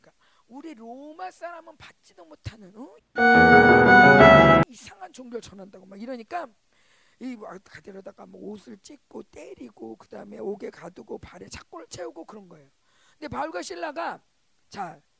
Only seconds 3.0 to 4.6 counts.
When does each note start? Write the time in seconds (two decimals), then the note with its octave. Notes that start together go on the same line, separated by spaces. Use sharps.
3.18 A#3 F#5
3.34 E2
3.52 E1
3.69 B2
3.86 G3 F#5
4.03 C#3
4.20 D2 E5
4.38 E3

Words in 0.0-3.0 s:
그러니까 우리 로마 사람은 받지도 못하는 어?